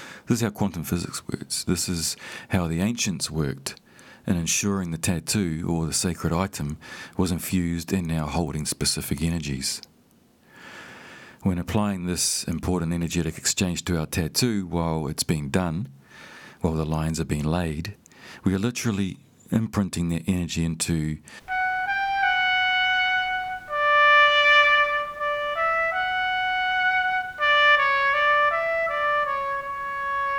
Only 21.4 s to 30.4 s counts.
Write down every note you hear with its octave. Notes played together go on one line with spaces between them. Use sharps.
F#5
G5
F#5
D5
D5
E5
F#5
D5
C#5
D5
E5
D5
C#5
C#5